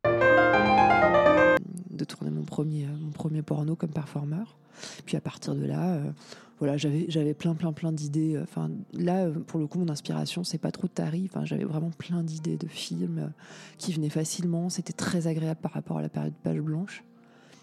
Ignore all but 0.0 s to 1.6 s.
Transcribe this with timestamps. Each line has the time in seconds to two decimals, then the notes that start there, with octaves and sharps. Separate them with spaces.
0.05 A#2 D5
0.21 C5
0.29 D#4
0.37 F5
0.53 G#3 G5
0.66 G5
0.77 A#2 G#5
0.90 F5
1.02 F3 D#5
1.14 D5
1.26 D#4 D5
1.37 C5